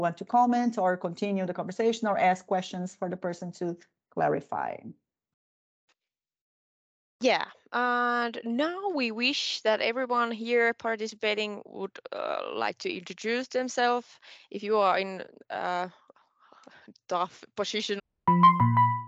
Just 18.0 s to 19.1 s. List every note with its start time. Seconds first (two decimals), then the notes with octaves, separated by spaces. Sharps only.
18.28 F3 B5
18.43 C6
18.60 A#2 B5
18.77 B5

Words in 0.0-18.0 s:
want to comment or continue the conversation or ask questions for the person to clarify. Yeah, and now we wish that everyone here participating would uh, like to introduce themselves. If you are in uh, tough position